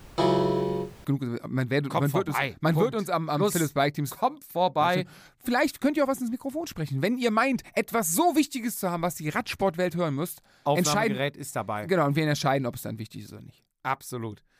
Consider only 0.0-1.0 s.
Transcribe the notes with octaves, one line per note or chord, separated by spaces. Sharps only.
C#2 C#3 F#3 E4 G#4